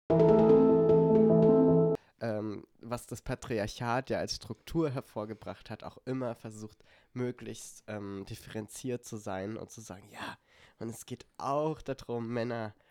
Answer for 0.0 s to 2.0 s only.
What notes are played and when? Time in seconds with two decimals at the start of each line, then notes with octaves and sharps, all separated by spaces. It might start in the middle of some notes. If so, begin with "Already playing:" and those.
0.10 E3 A#4
0.20 A4
0.29 A3 G#4
0.39 A4
0.49 C4 A4
0.69 E3
0.89 E3 A4
1.10 A3
1.15 G#4
1.30 E3
1.42 A4
1.48 C4
1.68 E3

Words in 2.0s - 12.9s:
ähm, was das Patriarchat ja als Struktur hervorgebracht hat, auch immer versucht, möglichst ähm, differenziert zu sein und zu sagen, ja, und es geht auch darum, Männer